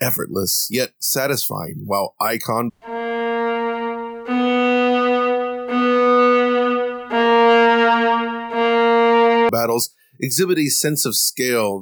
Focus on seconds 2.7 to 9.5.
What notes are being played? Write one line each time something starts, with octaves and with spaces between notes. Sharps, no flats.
A#3
B3
B3
A#3
A#3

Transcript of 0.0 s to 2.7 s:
effortless, yet satisfying, while icon